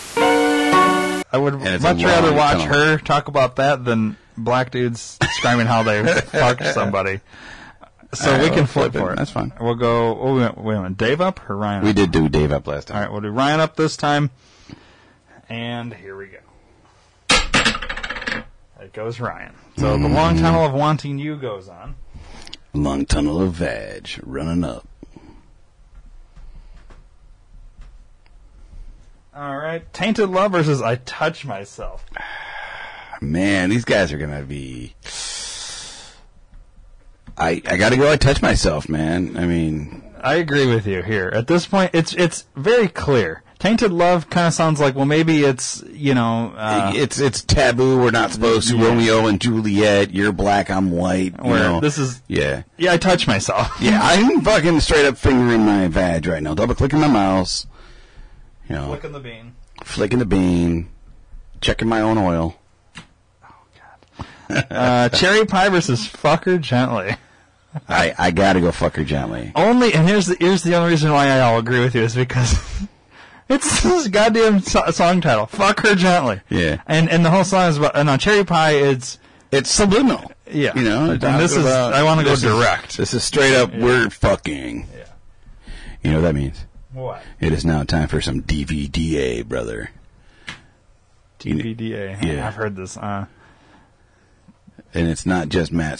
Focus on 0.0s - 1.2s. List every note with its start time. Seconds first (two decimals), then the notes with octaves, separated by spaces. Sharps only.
0.17 D4 A#4 C5 F#5
0.72 F#3 F#4